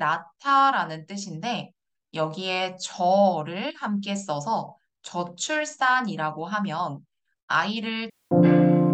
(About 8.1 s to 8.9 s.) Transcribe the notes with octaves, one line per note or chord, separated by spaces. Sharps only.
D3 F3 C4 F4